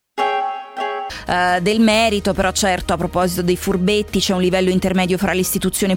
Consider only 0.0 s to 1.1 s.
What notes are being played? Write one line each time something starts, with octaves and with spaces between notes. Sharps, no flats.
G#4 C#5 E5 G5
G#4 C#5 E5 G5